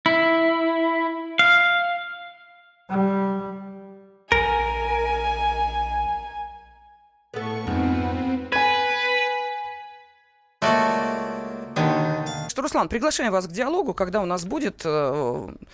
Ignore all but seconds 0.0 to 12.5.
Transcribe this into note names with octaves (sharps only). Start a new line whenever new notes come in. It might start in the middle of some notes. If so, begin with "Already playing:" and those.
E4
F5
G3
A#1 A#4 G#5
A2 B3 A4 C#6
F2 G#2 B3 C4
B4 G#5 G#6
C#2 A3 A#3 F#4 D5
D#2 B2 D3 D#3
F5